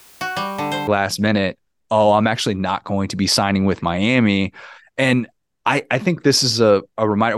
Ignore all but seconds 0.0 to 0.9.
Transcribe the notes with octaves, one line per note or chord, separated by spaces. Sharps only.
F#4
G3
D3
C5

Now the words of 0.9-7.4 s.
last minute, oh, I'm actually not going to be signing with Miami? And I, I think this is a, a reminder.